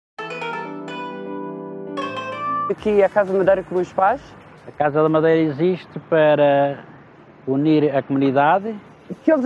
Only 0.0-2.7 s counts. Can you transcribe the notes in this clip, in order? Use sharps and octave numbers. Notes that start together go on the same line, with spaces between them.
E3 A4
B4
B3
A#4
G3 A4
D4
E3
B4
B3
G3
D4
E3
B3
G3
D4
C#5
A2 C5
A3 C5
E3 D5
C4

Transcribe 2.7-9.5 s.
aqui à Casa da Madeira com os pais. A Casa da Madeira existe para unir a comunidade que eles